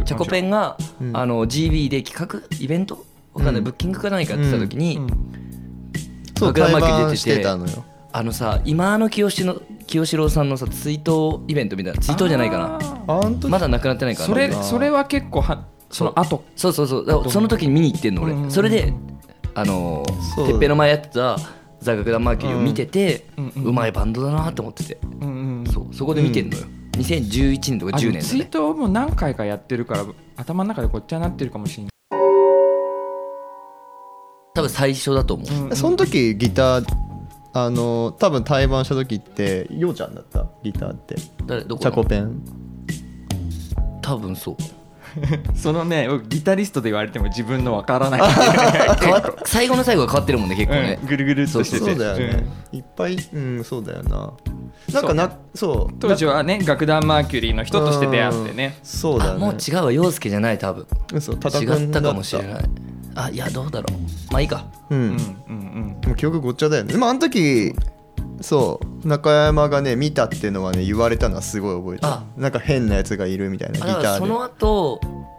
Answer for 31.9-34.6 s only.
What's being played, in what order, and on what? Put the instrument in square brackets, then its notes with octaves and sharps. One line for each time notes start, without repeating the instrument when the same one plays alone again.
[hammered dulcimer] G4 B4 C#5 A#5